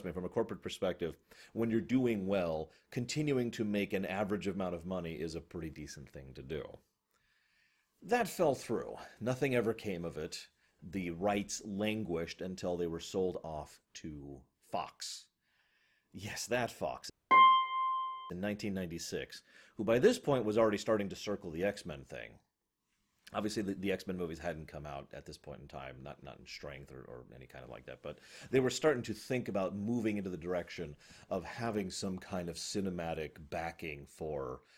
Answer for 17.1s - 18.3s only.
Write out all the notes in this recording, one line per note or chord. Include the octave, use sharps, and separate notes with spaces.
C6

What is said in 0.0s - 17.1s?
me, from a corporate perspective, when you're doing well, continuing to make an average amount of money is a pretty decent thing to do. That fell through. Nothing ever came of it. The rights languished until they were sold off to Fox. Yes, that Fox